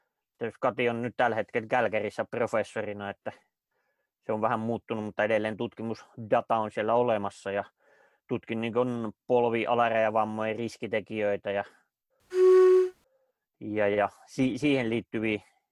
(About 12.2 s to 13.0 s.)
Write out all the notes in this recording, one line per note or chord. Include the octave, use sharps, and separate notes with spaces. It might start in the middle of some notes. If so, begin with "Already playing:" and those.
F#4